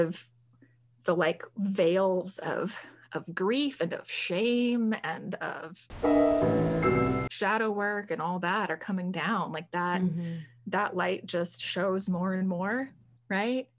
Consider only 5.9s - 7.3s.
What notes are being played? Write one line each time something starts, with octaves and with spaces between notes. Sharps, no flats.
D4 A#4 D#5 E5
A1
C2 F#4 E6 C7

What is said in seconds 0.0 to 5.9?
of the like veils of of grief and of shame and of